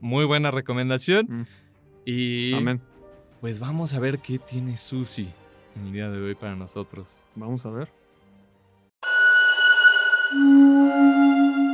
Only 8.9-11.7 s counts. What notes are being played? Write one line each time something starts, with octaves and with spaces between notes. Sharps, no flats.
F#6
C#4
F5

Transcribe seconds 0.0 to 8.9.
Muy buena recomendación. Mm. Y Amén. pues vamos a ver qué tiene Susi el día de hoy para nosotros. Vamos a ver.